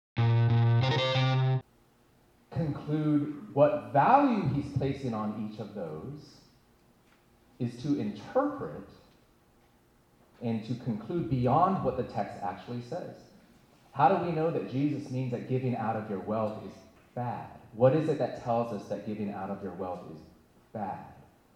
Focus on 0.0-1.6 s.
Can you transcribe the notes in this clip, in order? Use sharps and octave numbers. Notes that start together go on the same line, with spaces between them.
A#2
A#2
C3 C5
A#4
C5
C3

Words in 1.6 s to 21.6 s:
conclude what value he's placing on each of those is to interpret and to conclude beyond what the text actually says. How do we know that Jesus means that giving out of your wealth is bad? What is it that tells us that giving out of your wealth is bad?